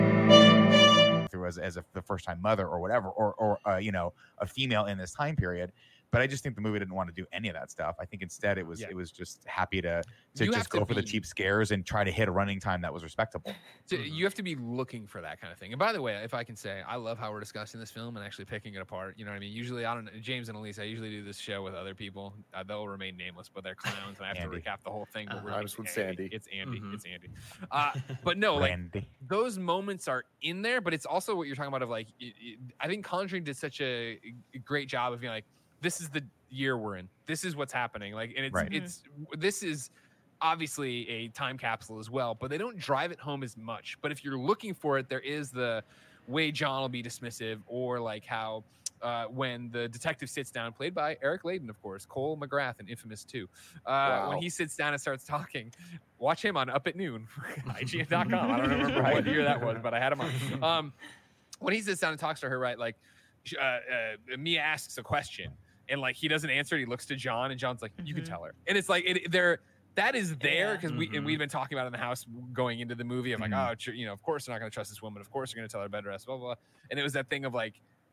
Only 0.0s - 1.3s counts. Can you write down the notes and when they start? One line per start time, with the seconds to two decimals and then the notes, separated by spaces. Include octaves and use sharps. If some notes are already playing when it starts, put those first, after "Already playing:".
Already playing: A2 E3 G3
0.30 D5
0.71 D5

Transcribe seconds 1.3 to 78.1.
through as as a, the first time mother or whatever, or or uh, you know a female in this time period. But I just think the movie didn't want to do any of that stuff. I think instead it was Yeah. it was just happy to to You have just to go for the cheap scares and try to hit a running time that was respectable. So you have to be looking for that kind of thing. And by the way, if I can say, I love how we're discussing this film and actually picking it apart. You know what I mean? Usually, I don't James and Elyse, I usually do this show with other people. Uh, they'll remain nameless, but they're clowns, and I have Andy. to recap the whole thing. But Uh-huh. really, Rhymes it's with Sandy. It's Andy. Mhm. It's Andy. Uh, but no, like Randy. those moments are in there, but it's also what you're talking about of like, it, it- I think Conjuring did such a, a great job of being like, this is the year we're in. This is what's happening. Like, and it's, Right. it's, this is obviously a time capsule as well, but they don't drive it home as much. But if you're looking for it, there is the way John will be dismissive or like how, uh, when the detective sits down, played by Eric Ladin, of course, Cole McGrath in Infamous 2. Uh, Wow. When he sits down and starts talking, watch him on Up at Noon, IGN.com. I don't remember what year that was, but I had him on. Um, when he sits down and talks to her, right, like uh, uh, Mia asks a question and like he doesn't answer it. He looks to John and John's like, you can Mhm. tell her. And it's like, it, there, that is there Yeah. because we, Mhm. and we've been talking about it in the house going into the movie of like, Mhm. oh, you know, of course they're not going to trust this woman. Of course they're going to tell her bed rest, blah, blah, blah. And it was that thing of like,